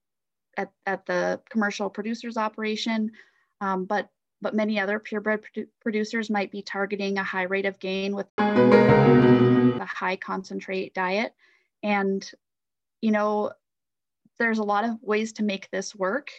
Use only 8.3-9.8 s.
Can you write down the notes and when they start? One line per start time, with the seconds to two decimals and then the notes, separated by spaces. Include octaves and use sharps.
8.38 G#3 G#4
8.55 B2 B4
8.72 G#3 A#4
8.88 C#2 A#4
9.06 B2
9.22 B2
9.39 B2
9.55 B2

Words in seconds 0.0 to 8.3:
at, at the commercial producers operation, um, but but many other purebred produ- producers might be targeting a high rate of gain with